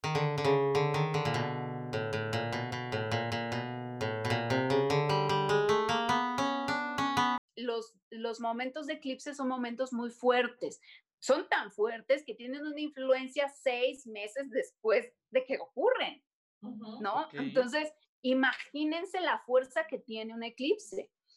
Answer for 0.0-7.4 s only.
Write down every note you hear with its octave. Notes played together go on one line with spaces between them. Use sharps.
D#3
D3
D3
C#3
D3
D#3
D3
A#2
B2
A2
A2
A#2
B2
B2
A2
A#2
A#2
B2
A2
B2
A#2
C3
C#3
D3
G3
G3
G#3
A3
A#3
B3
C#4
D4
C#4
B3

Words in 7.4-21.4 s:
los, los momentos de eclipse son momentos muy fuertes. Son tan fuertes que tienen una influencia seis meses después de que ocurren, ¿no? Entonces, imagínense la fuerza que tiene un eclipse.